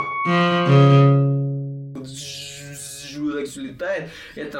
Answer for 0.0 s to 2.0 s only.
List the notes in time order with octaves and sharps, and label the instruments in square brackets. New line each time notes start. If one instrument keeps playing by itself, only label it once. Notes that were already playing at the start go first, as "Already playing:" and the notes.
Already playing: [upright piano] C#6
[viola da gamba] F3
C#3